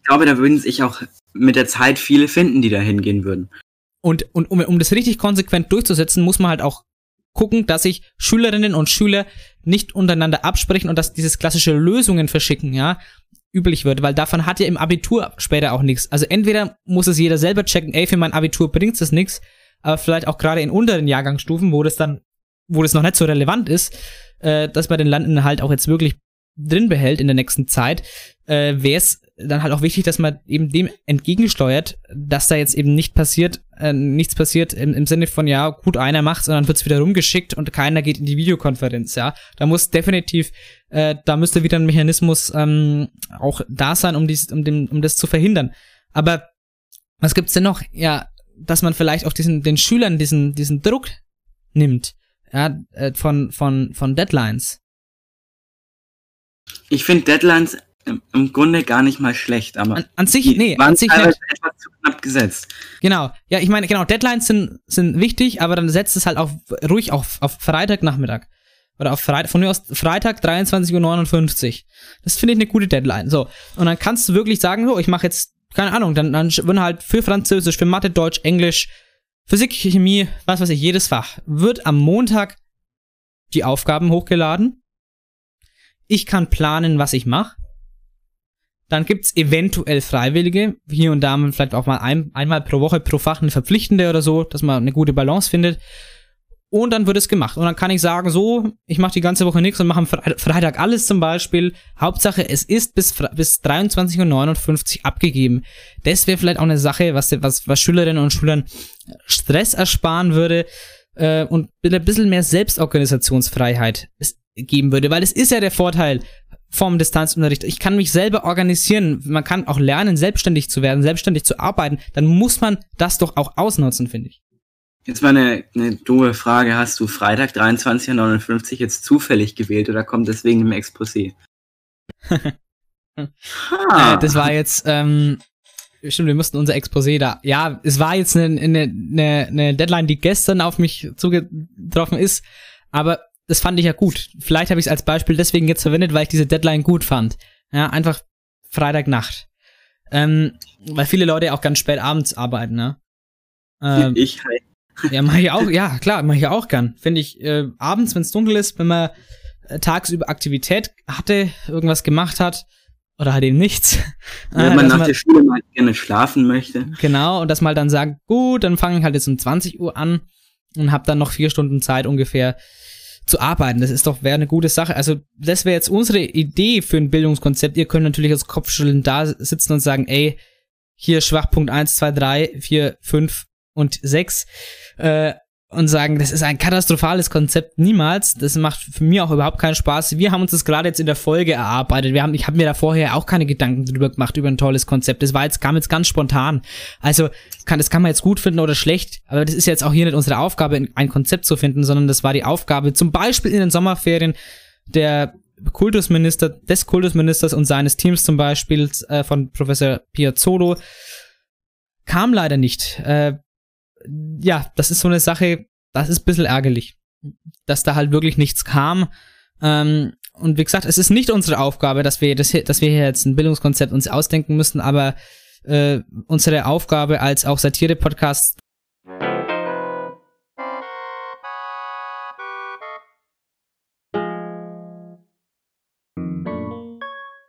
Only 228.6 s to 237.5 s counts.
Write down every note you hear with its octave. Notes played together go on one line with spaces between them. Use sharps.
F#2
C#2 F3 B3 E4 G4 A4
F3 D#4 C5
C3 B4
C4 C#4 E4 C5 D5 F5
A#4 C5 F#5 A#5 C6 C#6
C#5 F#5 G#5 B5 D#6
G4 B4 C#6 D6
A4 D#5 F5 C#6
F3 G#3
F2 D#3
F#2 A#2 A3 D4 B5 C#6
A#3
C#5 G#6